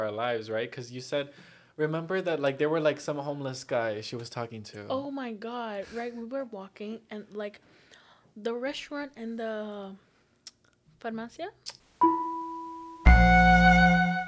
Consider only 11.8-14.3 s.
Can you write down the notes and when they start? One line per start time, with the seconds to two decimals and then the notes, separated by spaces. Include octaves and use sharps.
12.01 E4 B5
13.06 A#1 F3 F#5 C7